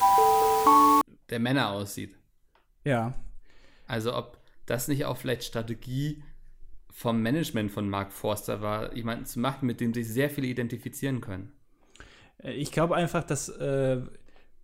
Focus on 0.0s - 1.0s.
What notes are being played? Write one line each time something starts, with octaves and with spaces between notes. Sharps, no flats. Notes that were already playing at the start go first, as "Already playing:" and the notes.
Already playing: G5 B5
A4
A4
D4 A5 C#6